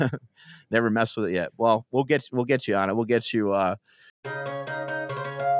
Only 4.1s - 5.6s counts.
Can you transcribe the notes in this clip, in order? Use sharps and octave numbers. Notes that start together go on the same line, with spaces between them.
C#3 D#4 D#5
C#4 C#5
C#3 D#4 D#5
D#4 D#5
C#3 C#5
C5
C#4 C#5
F5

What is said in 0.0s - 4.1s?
never messed with it yet. Well, we'll get, we'll get you on it. We'll get you, uh,